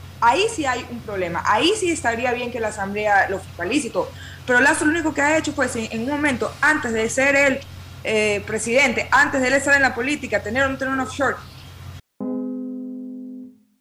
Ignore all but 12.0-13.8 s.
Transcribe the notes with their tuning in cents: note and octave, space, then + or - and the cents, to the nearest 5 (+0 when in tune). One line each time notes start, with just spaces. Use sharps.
G#3 +0 C4 -45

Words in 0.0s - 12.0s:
Ahí sí hay un problema, ahí sí estaría bien que la asamblea lo fiscalice y todo. Pero Lazo lo único que ha hecho, pues en, en un momento, antes de ser el eh, presidente, antes de él estar en la política, tener un, un offshore,